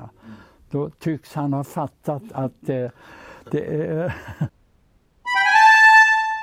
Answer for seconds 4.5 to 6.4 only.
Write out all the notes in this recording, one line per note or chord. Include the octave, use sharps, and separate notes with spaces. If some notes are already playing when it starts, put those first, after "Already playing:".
B5
G5
G#5
A5